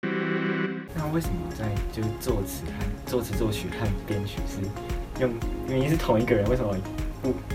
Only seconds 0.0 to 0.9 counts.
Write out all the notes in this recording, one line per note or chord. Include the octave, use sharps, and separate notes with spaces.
E3 G3 C4 F#4